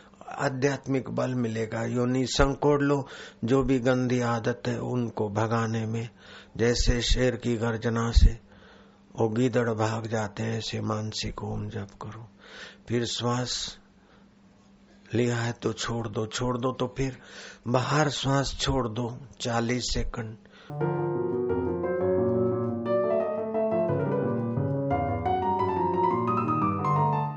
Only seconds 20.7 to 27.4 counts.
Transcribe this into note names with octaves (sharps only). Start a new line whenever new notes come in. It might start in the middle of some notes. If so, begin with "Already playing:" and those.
Already playing: D3
F3 A#4
F3
B2
B2
F2 A#4
F3
F#3 C5
F#2 C#5
A#2
F#3
A#2
A#2
F#3 D5
A3
E5
A3 D#5
A3
A3 E5
F3 E5
C#3 B4
A#4
G3
B4
A#2
G3
C#3
C#4
E2 F5
E2
F#2 F#5
G3 A#5
F#2 B5
A5
F3 A#5
F#3 A#5
B5
A#2 C6
G3 D#6
E6
D#3 D#6
G2 D6
D3
C6
A3 A#5
A5